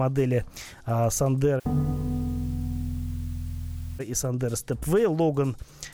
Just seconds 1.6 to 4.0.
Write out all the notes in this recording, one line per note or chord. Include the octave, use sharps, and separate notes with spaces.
E1 D3 B3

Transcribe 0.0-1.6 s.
модели э, Сандер